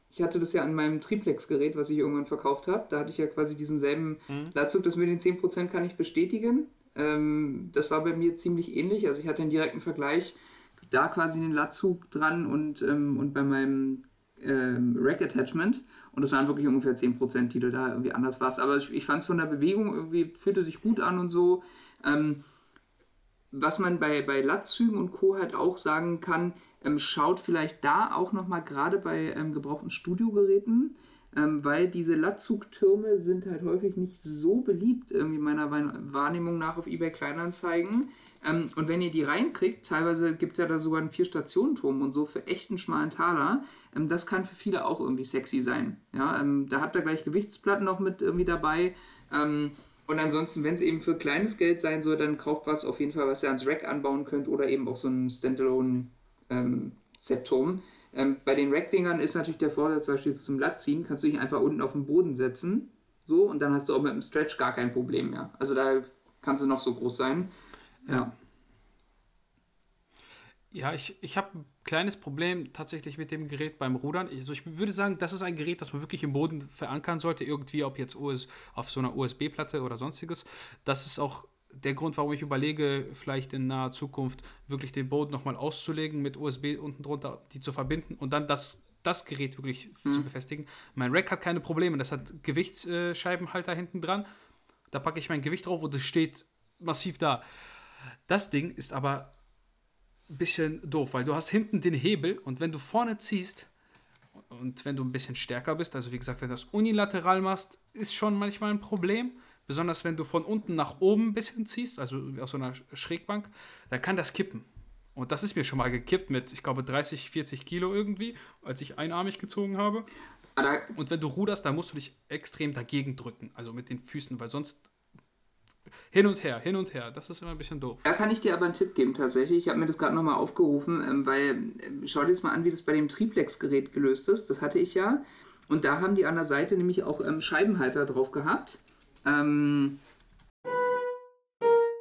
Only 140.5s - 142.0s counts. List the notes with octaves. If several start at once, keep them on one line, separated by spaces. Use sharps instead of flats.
B4
A#4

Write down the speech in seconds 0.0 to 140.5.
Ich hatte das ja an meinem Triplex-Gerät, was ich irgendwann verkauft habe. Da hatte ich ja quasi diesen selben mhm. Latzug. Das mit den 10% kann ich bestätigen. Ähm, das war bei mir ziemlich ähnlich. Also ich hatte einen direkten Vergleich, da quasi den Latzug dran und, ähm, und bei meinem ähm, Rack Attachment. Und das waren wirklich ungefähr 10%, die du da irgendwie anders warst. Aber ich, ich fand es von der Bewegung irgendwie, fühlte sich gut an und so. Ähm, was man bei, bei Lattzügen und Co. halt auch sagen kann, ähm, schaut vielleicht da auch nochmal gerade bei ähm, gebrauchten Studiogeräten ähm, weil diese Latzugtürme sind halt häufig nicht so beliebt, irgendwie meiner Wahrnehmung nach auf eBay Kleinanzeigen. Ähm, und wenn ihr die reinkriegt, teilweise gibt es ja da sogar einen Vier-Stationen-Turm und so für echten schmalen Taler, ähm, das kann für viele auch irgendwie sexy sein. Ja, ähm, da habt ihr gleich Gewichtsplatten noch mit irgendwie dabei. Ähm, Und ansonsten, wenn es eben für kleines Geld sein soll, dann kauft was auf jeden Fall, was ihr ans Rack anbauen könnt oder eben auch so ein Standalone ähm, Set-Turm. Ähm, bei den Rack-Dingern ist natürlich der Vorteil, zum Beispiel zum Latt ziehen, kannst du dich einfach unten auf den Boden setzen. So, und dann hast du auch mit dem Stretch gar kein Problem mehr. Also da kannst du noch so groß sein. Ja. Ja, ich, ich habe ein kleines Problem tatsächlich mit dem Gerät beim Rudern. Also ich würde sagen, das ist ein Gerät, das man wirklich im Boden verankern sollte, irgendwie, ob jetzt US, auf so einer USB-Platte oder sonstiges. Das ist auch der Grund, warum ich überlege, vielleicht in naher Zukunft wirklich den Boden nochmal auszulegen, mit USB unten drunter die zu verbinden und dann das, das Gerät wirklich mhm. zu befestigen. Mein Rack hat keine Probleme, das hat Gewichtsscheibenhalter hinten dran. Da packe ich mein Gewicht drauf und es steht massiv da. Das Ding ist aber ein bisschen doof, weil du hast hinten den Hebel und wenn du vorne ziehst und wenn du ein bisschen stärker bist, also wie gesagt, wenn du das unilateral machst, ist schon manchmal ein Problem. Besonders wenn du von unten nach oben ein bisschen ziehst, also aus so einer Schrägbank, dann kann das kippen. Und das ist mir schon mal gekippt mit, ich glaube, 30, 40 Kilo irgendwie, als ich einarmig gezogen habe. Und wenn du ruderst, dann musst du dich extrem dagegen drücken, also mit den Füßen, weil sonst hin und her, hin und her. Das ist immer ein bisschen doof. Da kann ich dir aber einen Tipp geben tatsächlich. Ich habe mir das gerade nochmal aufgerufen, ähm, weil äh, schau dir das mal an, wie das bei dem Triplex-Gerät gelöst ist. Das hatte ich ja. Und da haben die an der Seite nämlich auch ähm, Scheibenhalter drauf gehabt. Ähm,